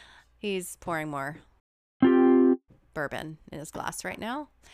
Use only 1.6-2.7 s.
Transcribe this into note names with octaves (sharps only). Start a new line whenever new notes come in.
C4 F4 G4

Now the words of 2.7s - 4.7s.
bourbon in his glass right now.